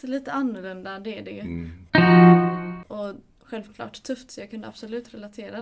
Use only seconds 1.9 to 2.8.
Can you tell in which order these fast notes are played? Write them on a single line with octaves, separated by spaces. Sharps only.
D#4 F3 F#4